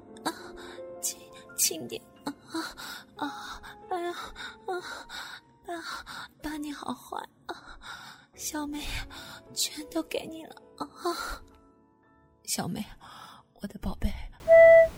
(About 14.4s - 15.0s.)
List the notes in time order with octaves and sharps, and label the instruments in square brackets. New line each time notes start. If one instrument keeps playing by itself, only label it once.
[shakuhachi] E5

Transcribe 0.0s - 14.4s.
啊，轻轻点啊啊！哎呀啊！爸，爸你好坏啊！小梅，全都给你了啊！小梅，我的宝贝